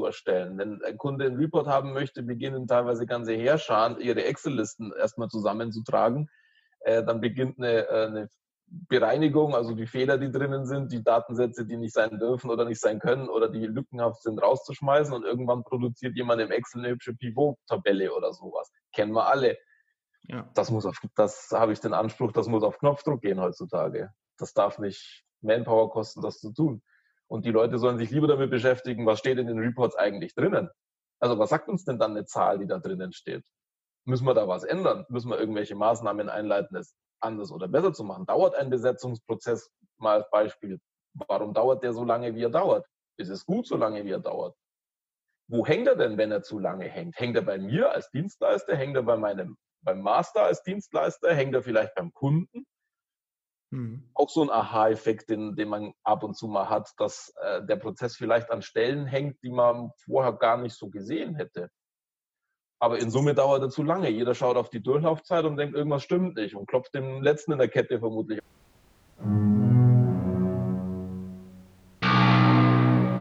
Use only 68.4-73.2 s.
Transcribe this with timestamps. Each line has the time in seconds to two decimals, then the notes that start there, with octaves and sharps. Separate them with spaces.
69.21 G#2
69.59 B2
70.09 F#2
72.03 B1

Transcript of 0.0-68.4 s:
erstellen? Wenn ein Kunde einen Report haben möchte, beginnen teilweise ganze Heerscharen, ihre Excel-Listen erstmal zusammenzutragen. Äh, dann beginnt eine, äh, eine Bereinigung, also die Fehler, die drinnen sind, die Datensätze, die nicht sein dürfen oder nicht sein können oder die lückenhaft sind, rauszuschmeißen und irgendwann produziert jemand im Excel eine hübsche Pivot-Tabelle oder sowas. Kennen wir alle. Ja. Das muss auf, das habe ich den Anspruch, das muss auf Knopfdruck gehen heutzutage. Das darf nicht Manpower kosten, das zu tun. Und die Leute sollen sich lieber damit beschäftigen, was steht in den Reports eigentlich drinnen. Also was sagt uns denn dann eine Zahl, die da drinnen steht? Müssen wir da was ändern? Müssen wir irgendwelche Maßnahmen einleiten, es anders oder besser zu machen? Dauert ein Besetzungsprozess, mal als Beispiel, warum dauert der so lange, wie er dauert? Ist es gut, so lange, wie er dauert? Wo hängt er denn, wenn er zu lange hängt? Hängt er bei mir als Dienstleister? Hängt er bei meinem, beim Master als Dienstleister? Hängt er vielleicht beim Kunden? Mhm. Auch so ein Aha-Effekt, den, den man ab und zu mal hat, dass äh, der Prozess vielleicht an Stellen hängt, die man vorher gar nicht so gesehen hätte. Aber in Summe dauert er zu lange. Jeder schaut auf die Durchlaufzeit und denkt, irgendwas stimmt nicht und klopft dem Letzten in der Kette vermutlich